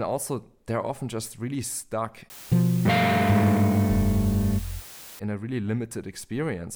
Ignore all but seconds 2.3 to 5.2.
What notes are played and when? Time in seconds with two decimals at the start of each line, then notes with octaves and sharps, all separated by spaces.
2.51 B2 F3
2.85 G2 A3 F5
3.29 G#2
3.90 F1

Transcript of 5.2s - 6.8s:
in a really limited experience